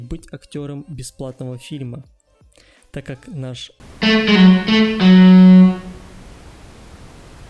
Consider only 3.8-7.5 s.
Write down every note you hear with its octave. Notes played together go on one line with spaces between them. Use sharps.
A3
G#3
F#3
A3
F#3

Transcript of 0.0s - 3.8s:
быть актером бесплатного фильма, так как наш